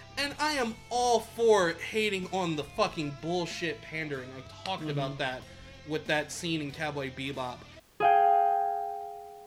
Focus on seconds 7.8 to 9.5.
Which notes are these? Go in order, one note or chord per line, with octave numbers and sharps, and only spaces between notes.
G#4 F5 G5